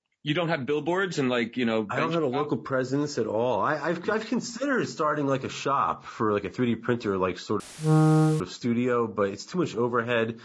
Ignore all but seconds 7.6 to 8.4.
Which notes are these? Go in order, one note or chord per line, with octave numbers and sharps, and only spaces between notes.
D#3